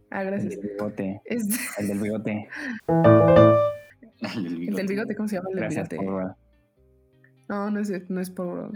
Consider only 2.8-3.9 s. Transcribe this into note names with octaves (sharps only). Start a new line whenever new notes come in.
E3
A2 D5
E3
C5
A2 D5